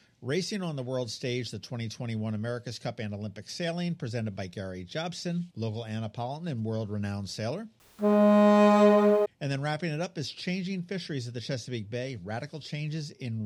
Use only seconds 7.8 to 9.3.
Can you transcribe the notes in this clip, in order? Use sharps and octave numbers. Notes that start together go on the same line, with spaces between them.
G#3